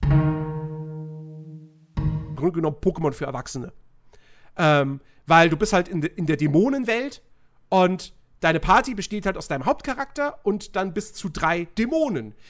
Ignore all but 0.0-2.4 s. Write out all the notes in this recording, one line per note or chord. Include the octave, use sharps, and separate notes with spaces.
D3
D#3
D#3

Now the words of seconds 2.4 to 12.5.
Grunde genommen Pokémon für Erwachsene. Ähm, weil du bist halt in, de, in der Dämonenwelt und deine Party besteht halt aus deinem Hauptcharakter und dann bis zu drei Dämonen.